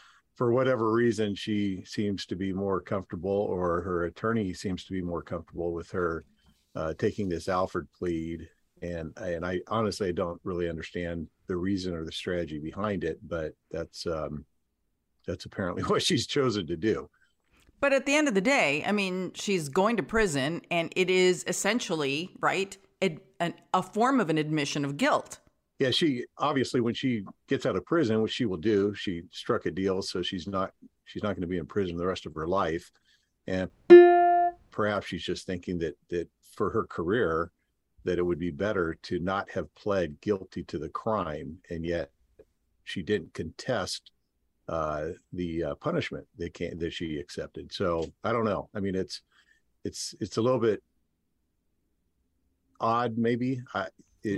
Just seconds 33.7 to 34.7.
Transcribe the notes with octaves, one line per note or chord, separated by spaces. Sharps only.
F4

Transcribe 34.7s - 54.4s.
perhaps she's just thinking that that for her career, that it would be better to not have pled guilty to the crime, and yet she didn't contest uh, the uh, punishment that can that she accepted. So I don't know. I mean, it's it's it's a little bit odd, maybe. I, it,